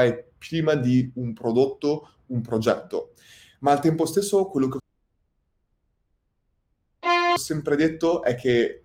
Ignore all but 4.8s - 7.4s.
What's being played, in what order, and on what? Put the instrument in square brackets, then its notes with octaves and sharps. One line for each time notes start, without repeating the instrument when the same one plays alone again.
[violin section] F4